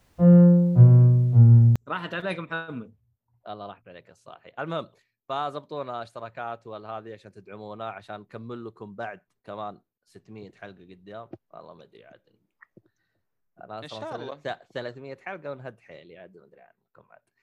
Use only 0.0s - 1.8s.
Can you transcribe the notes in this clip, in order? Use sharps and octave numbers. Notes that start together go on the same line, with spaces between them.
F3
B2
A#2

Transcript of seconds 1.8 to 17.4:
راحت عليك محمد. الله راحت عليك الصاحي المهم فزبطونا اشتراكات والهذه عشان تدعمونا عشان نكمل لكم بعد كمان. 600 حلقة قدام؟ والله ما أدري عاد. أنا إن أصلاً شاء الله. ث- 300 حلقة ونهد حيلي عاد ما أدري عنكم عاد.